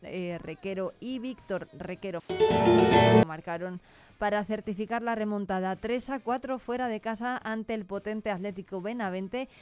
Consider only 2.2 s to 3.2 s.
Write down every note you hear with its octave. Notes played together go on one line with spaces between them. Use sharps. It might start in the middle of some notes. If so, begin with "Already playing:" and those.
F#4
A4
A#2 F#3 A3 A#4
F4
F#4
A#2 F#3 A3 A4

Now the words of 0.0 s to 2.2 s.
eh, Requero y Víctor Requero